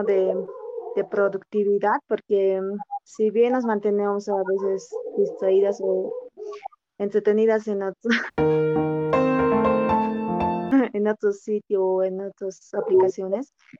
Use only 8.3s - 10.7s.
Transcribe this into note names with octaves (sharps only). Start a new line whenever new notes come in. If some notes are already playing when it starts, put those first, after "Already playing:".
D#3 A#4
D#3
C4 C5
A#4
A3
C5
A3 A5
F3
A5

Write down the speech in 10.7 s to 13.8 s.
en otro sitio o en otras aplicaciones,